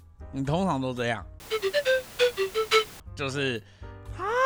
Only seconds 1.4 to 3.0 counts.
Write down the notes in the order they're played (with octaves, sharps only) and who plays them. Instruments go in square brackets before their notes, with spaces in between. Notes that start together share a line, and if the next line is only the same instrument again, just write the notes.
[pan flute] A4
G4
D5
C5
B4
G4
A4
A4